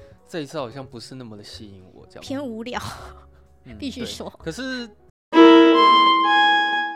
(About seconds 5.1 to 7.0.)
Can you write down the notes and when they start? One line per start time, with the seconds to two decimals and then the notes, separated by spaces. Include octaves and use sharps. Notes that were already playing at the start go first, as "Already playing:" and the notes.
5.33 E4 A#4
5.74 C6
6.25 G#5